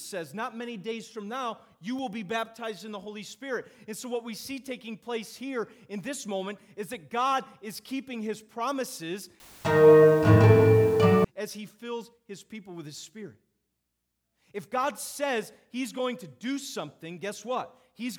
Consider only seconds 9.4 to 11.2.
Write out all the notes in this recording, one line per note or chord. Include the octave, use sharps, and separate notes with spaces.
D#3 D#4 A#4
F2 A2 D#3
C4 A4
F#3 D5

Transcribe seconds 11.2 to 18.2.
as he fills his people with his Spirit. If God says he's going to do something, guess what? He's